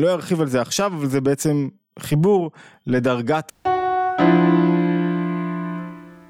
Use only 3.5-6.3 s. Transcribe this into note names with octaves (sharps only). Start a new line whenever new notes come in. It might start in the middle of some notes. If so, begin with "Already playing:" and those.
F#4
F3 D4 E4